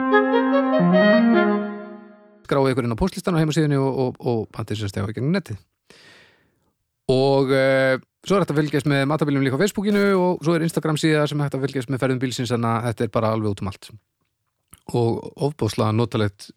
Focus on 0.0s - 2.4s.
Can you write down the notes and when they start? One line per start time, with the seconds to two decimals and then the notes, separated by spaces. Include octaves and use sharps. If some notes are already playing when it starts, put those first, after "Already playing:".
Already playing: C4
0.11 G#4
0.32 A#4
0.52 C#5
0.72 D#5
0.79 F3
0.91 F#3 D#5
1.02 G#3
1.13 A#3
1.33 G#3 F4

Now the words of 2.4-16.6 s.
skráið ykkur inn á postlistan á heimasíðunni og, og, og stefa í gegnum netið og uh, svo er hægt að fylgjast með matabílum líka á Facebookinu og svo er Instagram síða sem að fylgjast með ferðum bílsins að þetta er bara alveg út um allt. Og ofbóðslega notalegt